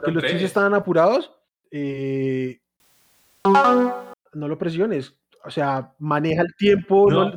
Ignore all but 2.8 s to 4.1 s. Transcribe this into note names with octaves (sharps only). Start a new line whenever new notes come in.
G3
C#4
B3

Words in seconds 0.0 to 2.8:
estaban apurados. eh,